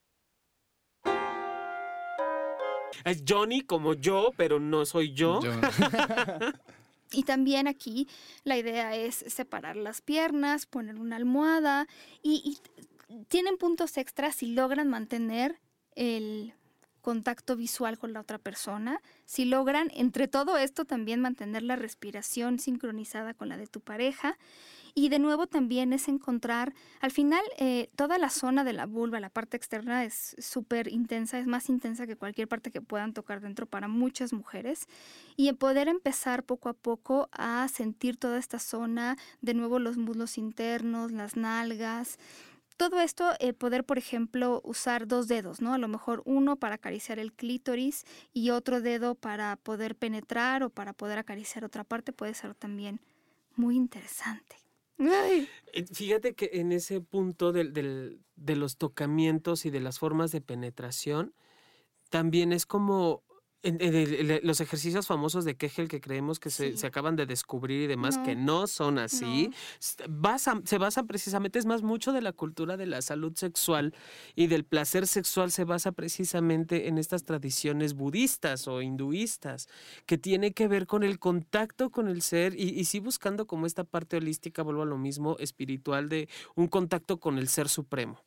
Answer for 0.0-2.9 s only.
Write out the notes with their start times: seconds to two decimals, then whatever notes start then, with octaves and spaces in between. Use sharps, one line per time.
1.05 F4 G4 C5 G#5 A#5
1.41 F5
2.18 D#4 C#5 G5 B5
2.60 G#4 C5 F5 C6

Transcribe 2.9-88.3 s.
Es Johnny como yo, pero no soy yo. y también aquí la idea es separar las piernas, poner una almohada y tienen puntos extras si logran mantener el contacto visual con la otra persona, si logran entre todo esto también mantener la respiración sincronizada con la de tu pareja. Y de nuevo también es encontrar, al final eh, toda la zona de la vulva, la parte externa es súper intensa, es más intensa que cualquier parte que puedan tocar dentro para muchas mujeres. Y poder empezar poco a poco a sentir toda esta zona, de nuevo los muslos internos, las nalgas, todo esto, eh, poder, por ejemplo, usar dos dedos, ¿no? A lo mejor uno para acariciar el clítoris y otro dedo para poder penetrar o para poder acariciar otra parte puede ser también muy interesante. Eh, fíjate que en ese punto de los tocamientos y de las formas de penetración, también es como en, los ejercicios famosos de Kegel que creemos que se, acaban de descubrir y demás, que no. son así, se basan precisamente, es más, mucho de la cultura de la salud sexual y del placer sexual se basa precisamente en estas tradiciones budistas o hinduistas, que tiene que ver con el contacto con el ser y, y sí buscando como esta parte holística, vuelvo a lo mismo, espiritual de un contacto con el ser supremo,